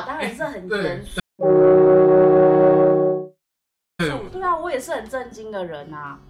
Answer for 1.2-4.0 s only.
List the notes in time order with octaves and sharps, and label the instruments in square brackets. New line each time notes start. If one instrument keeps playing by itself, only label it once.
[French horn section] D#3 F#3 F#4 C#5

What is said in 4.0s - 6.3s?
对对啊，我也是很震惊的人啊。